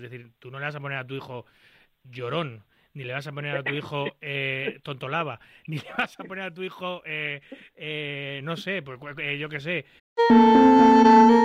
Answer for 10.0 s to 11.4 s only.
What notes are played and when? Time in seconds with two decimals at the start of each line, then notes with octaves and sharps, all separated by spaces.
10.18 A#4
10.30 A#3 A4
10.55 C4
10.79 A#3
11.05 A4
11.29 A#4